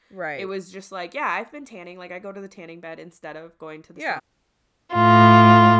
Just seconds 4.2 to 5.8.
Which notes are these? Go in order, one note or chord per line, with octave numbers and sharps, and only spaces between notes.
A2 F4